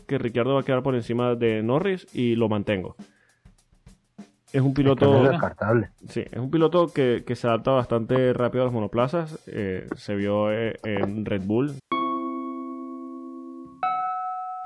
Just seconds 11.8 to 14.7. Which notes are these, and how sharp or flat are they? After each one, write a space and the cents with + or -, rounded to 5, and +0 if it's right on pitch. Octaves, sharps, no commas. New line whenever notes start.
C4 +0 E4 +15 C#6 +0
F#5 +0 E6 -25